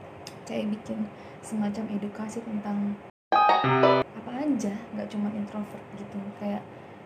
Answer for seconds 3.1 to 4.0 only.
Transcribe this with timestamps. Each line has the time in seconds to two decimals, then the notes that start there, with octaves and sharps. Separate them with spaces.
3.32 G5 G#5 D#6
3.49 F#4 A#5
3.64 C3
3.83 B4 D5 E5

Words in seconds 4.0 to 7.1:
apa aja nggak cuma introvert gitu kayak